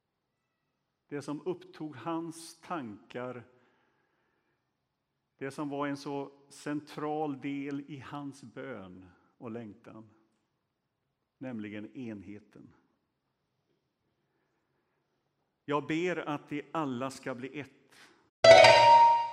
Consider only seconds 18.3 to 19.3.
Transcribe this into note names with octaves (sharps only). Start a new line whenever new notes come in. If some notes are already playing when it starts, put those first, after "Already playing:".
E5
F#5
D#5
A#5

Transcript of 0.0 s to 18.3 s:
Det som upptog hans tankar, det som var en så central del i hans bön och längtan, nämligen enheten. Jag ber att de alla ska bli ett